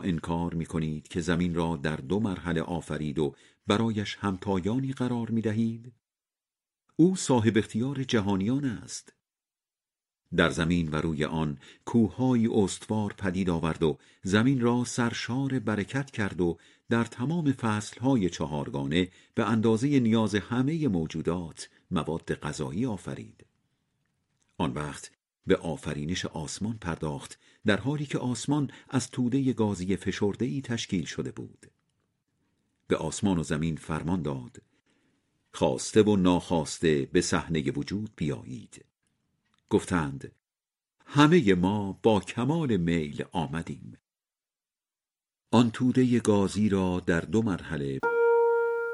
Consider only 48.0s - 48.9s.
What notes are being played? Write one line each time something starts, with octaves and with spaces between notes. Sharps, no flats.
A#4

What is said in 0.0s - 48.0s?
انکار می کنید که زمین را در دو مرحله آفرید و برایش همتایانی قرار می دهید؟ او صاحب اختیار جهانیان است در زمین و روی آن کوههای استوار پدید آورد و زمین را سرشار برکت کرد و در تمام فصلهای چهارگانه به اندازه نیاز همه موجودات مواد غذایی آفرید آن وقت به آفرینش آسمان پرداخت در حالی که آسمان از توده گازی فشرده ای تشکیل شده بود. به آسمان و زمین فرمان داد. خواسته و ناخواسته به صحنه وجود بیایید. گفتند همه ما با کمال میل آمدیم. آن توده گازی را در دو مرحله